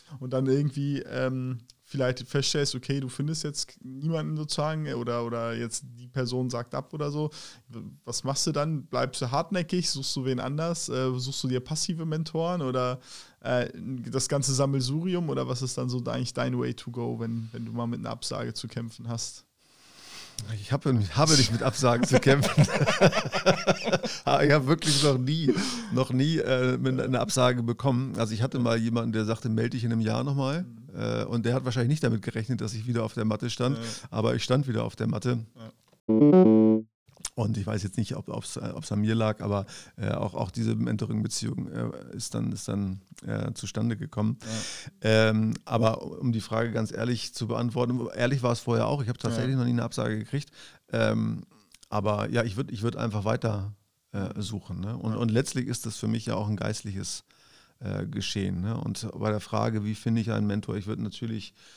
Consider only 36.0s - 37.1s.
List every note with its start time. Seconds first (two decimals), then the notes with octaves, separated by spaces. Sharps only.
36.08 A2
36.20 D3
36.32 F#3
36.44 A2